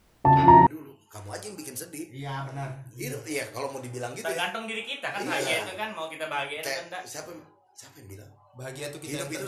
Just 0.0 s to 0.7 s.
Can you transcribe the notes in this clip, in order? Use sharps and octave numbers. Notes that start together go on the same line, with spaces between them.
C#3 A5
F3
A#5